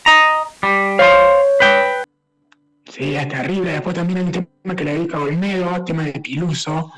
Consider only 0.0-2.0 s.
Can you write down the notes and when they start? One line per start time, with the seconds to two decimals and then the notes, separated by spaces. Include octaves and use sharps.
0.06 D#5 A#5
0.63 G3
0.99 C5 C#5 F5
1.60 B4 G5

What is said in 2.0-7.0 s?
Sí, es terrible. Después también hay un tema que le dedica a Olmedo, tema de Piluso.